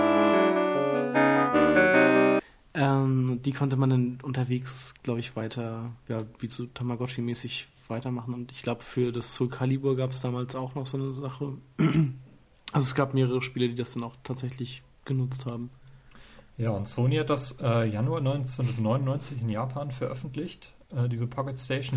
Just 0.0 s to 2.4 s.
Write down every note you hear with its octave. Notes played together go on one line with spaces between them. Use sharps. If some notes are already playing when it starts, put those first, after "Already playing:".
Already playing: G#2 D4 E4
G#3
F#3
D4
C#3
B3
C#3 D#4
B3
D#2 D4
F#3
C3 D#4
G3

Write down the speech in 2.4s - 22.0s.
Ähm, die konnte man dann unterwegs, glaube ich, weiter, ja, wie so Tamagotchi-mäßig weitermachen. Und ich glaube, für das Soul Calibur gab es damals auch noch so eine Sache. Also es gab mehrere Spiele, die das dann auch tatsächlich genutzt haben. Ja, und Sony hat das äh, Januar 1999 in Japan veröffentlicht, äh, diese Pocket Station.